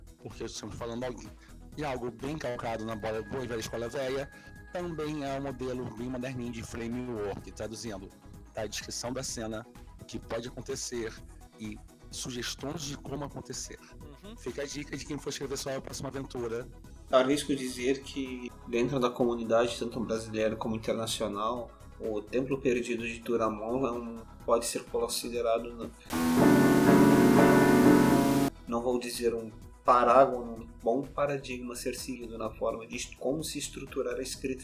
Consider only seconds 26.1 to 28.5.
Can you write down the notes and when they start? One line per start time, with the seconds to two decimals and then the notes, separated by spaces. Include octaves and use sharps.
26.12 E2
26.37 C#3 F#3 A3 D4
26.62 E2
26.86 C#3 F#3 A3 D4
27.11 E2
27.36 C#3 F#3 A3 D4
27.61 E2
27.85 C#3 F#3 A3 D4
28.10 C#3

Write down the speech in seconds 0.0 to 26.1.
porque estamos falando de algo bem calcado na boa e velha escola velha, também é um modelo bem moderninho de framework, traduzindo a descrição da cena, o que pode acontecer e sugestões de como acontecer. Uhum. Fica a dica de quem for escrever sua próxima aventura. Arrisco dizer que dentro da comunidade, tanto brasileira como internacional, o Templo Perdido de Turamon é um, pode ser considerado,